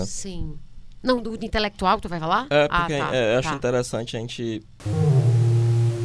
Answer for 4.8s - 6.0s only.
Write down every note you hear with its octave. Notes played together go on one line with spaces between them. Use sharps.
G#2
D#3
D3
C3
A#2